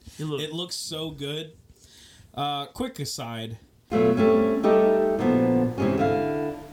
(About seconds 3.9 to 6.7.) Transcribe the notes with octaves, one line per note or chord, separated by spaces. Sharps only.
B2 F#3 A3 F4
G3 A3 C4 C#4
G3 A3 D#4 G4 A4 D#5
A#2 D3 F3 B3 F#4
C3 E3 G#3 C4 C#4
D3 E4 F5